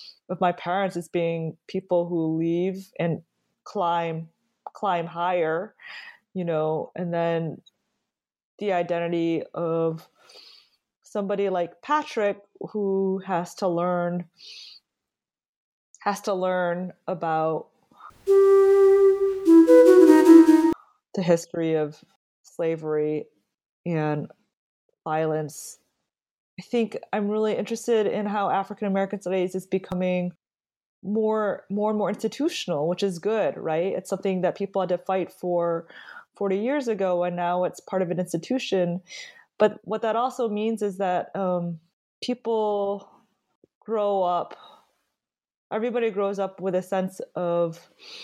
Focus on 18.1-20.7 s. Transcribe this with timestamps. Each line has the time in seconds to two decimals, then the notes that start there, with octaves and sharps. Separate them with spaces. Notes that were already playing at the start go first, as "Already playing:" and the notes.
18.27 G4
19.46 E4
19.67 B4
19.86 F#4
20.00 E4
20.06 D#4
20.25 E4
20.46 D#4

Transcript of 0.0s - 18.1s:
of my parents as being people who leave and climb climb higher you know and then the identity of somebody like patrick who has to learn has to learn about